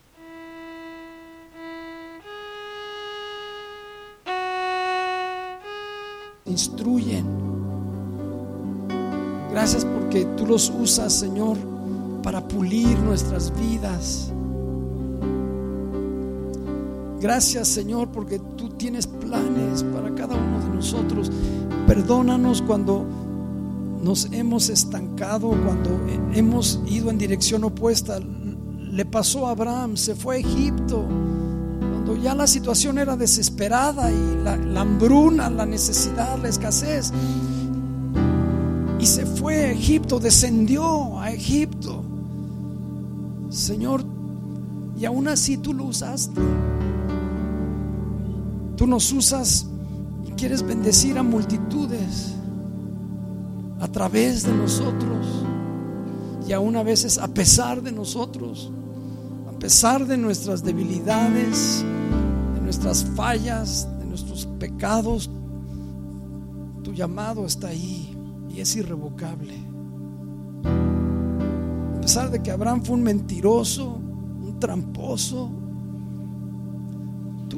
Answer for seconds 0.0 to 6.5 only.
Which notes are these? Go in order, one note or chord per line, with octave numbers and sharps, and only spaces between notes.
E4
E4
G#4
F#4
G#4